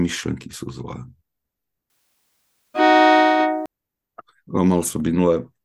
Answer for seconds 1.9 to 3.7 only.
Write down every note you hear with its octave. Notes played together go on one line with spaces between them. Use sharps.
D#4 F#4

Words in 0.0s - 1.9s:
myšlienky sú zlé.